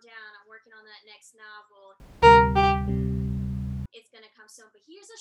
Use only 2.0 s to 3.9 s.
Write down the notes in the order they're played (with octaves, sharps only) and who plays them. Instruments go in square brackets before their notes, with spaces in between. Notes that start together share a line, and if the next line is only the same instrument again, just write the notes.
[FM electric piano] D2 C3 G3 [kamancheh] A#4
[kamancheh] G4
[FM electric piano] C3 G3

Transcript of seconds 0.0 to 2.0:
down i'm working on that next novel